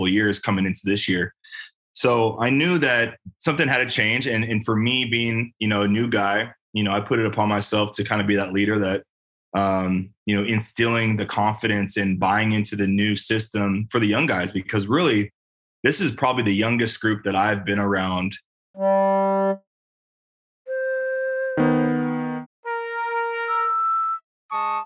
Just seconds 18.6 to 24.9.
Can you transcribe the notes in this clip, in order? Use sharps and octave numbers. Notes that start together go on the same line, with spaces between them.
G3
C5
D#3 B3
A#4
E6
G#3 A5 C#6 D#6